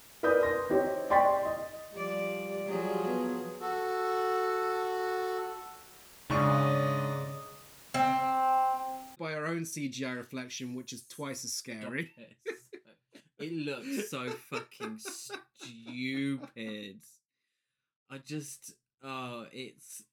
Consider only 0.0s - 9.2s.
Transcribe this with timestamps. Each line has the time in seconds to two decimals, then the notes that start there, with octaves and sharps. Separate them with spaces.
0.23 A#4 B4 D5 D#6 G6
0.43 C6 A#6
0.70 C4 D#4 G4 C5 C#5
1.10 D5 G5 C6 C#6 A6 B6
1.45 D#5
1.94 F3 G3 D5
2.66 F3 F#3 G#4
3.06 B3
3.61 F#4 A4
6.30 G#2 C#3 D4 D5 D#5 C#6
7.94 C4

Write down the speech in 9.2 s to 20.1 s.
by her own CGI reflection, which is twice as scary. It. it looks so fucking stupid. I just, oh, it's